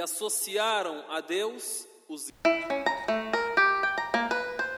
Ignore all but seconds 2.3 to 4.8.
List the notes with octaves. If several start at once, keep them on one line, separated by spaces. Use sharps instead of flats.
E4
C#4
A#5
A3
A#4
G4
G5
A#5
A#3
B4
C5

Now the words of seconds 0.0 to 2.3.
associaram a Deus os